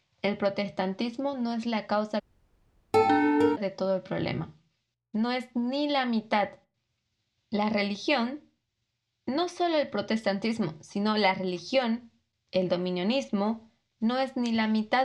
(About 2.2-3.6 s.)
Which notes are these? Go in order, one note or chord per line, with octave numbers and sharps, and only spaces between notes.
A4 G5
D4
A#4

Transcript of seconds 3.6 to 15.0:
de todo el problema. No es ni la mitad. La religión, no solo el protestantismo, sino la religión, el dominionismo, no es ni la mitad